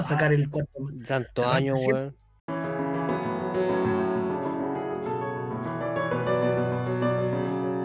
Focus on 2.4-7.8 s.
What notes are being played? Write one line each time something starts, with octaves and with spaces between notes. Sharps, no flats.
E3 C#4
C#3
C#3
E3
F#3 B3
A2
F#3
F#3
A2 C#4
A2
A2
A2
C#3 D4
C#3 E4
C#3 F#4
C#3 G#4
F#3 G#4
B2 A4
F#3 C#5
B2
A2
E3
E3 D5
E3 C#5
B2 B4
F#3 D5
B2 D5
B2
B2
F#3
B2 D5
F#3
C#3
C#3
F#3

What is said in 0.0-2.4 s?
sacar el cuarto? Tantos años, arranca weón.